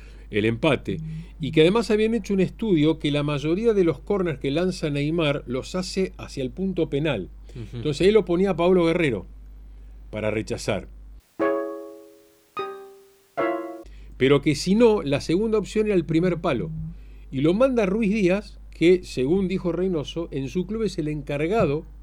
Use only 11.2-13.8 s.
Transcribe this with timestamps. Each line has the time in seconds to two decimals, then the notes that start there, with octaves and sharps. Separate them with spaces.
11.40 E4 G#4 C#5
12.57 G4 D#6
13.38 E4 F4 A#4 C#5 E5 F5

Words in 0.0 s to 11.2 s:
el empate. Y que además habían hecho un estudio que la mayoría de los corners que lanza Neymar los hace hacia el punto penal. Entonces ahí lo ponía a Pablo Guerrero para rechazar.